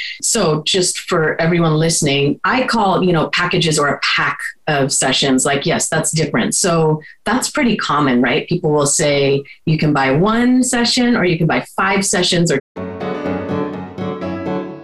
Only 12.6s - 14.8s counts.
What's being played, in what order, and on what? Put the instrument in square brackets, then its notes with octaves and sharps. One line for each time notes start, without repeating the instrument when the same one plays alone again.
[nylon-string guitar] F#2 [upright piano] F#3 A3
[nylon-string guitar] D3 F#3 [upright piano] G#3 B3
[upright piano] D4
[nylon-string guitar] F#2 [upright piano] A3 C#4
[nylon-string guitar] D3 F#3
F#2
D3 F#3
[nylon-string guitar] F#2 [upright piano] C#4 E4
[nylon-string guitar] D3 F#3